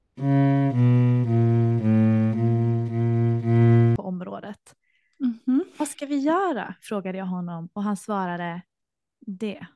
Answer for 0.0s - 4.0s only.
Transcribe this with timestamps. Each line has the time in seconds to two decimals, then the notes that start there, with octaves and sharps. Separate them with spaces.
0.21 C#3
0.75 B2
1.28 A#2
1.82 A2
2.37 A#2
2.91 A#2
3.44 A#2